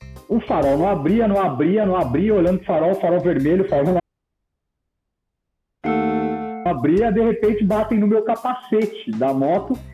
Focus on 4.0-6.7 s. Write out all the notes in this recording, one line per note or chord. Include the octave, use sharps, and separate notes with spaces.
D#2 A3 F5 F#5 E6